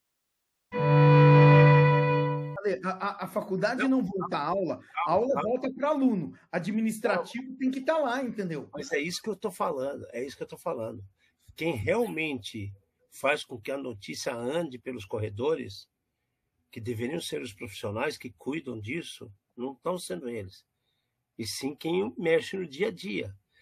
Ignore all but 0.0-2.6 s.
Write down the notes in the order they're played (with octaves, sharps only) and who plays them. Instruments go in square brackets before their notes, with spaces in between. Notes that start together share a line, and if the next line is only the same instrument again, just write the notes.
[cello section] D3 [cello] B4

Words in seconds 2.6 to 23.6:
A, a, faculdade não, não volta à aula, a aula volta para aluno. Administrativo não. tem que estar tá lá, entendeu? Mas é isso que eu estou falando, é isso que eu estou falando. Quem realmente faz com que a notícia ande pelos corredores, que deveriam ser os profissionais que cuidam disso, não estão sendo eles. E sim quem mexe no dia a dia.